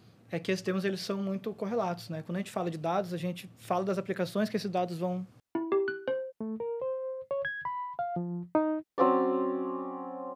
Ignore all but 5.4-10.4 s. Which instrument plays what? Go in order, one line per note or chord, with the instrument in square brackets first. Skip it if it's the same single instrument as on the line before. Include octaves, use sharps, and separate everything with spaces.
[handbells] E4
G4
F#6
C5
[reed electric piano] A3
A#4
C5
C#5
G#6
B5
F5
F3
D#4
[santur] F#3 C4 C#4 D5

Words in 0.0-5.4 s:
é que esses termos eles são muito correlatos, né? Quando a gente fala de dados, a gente fala das aplicações que esses dados vão,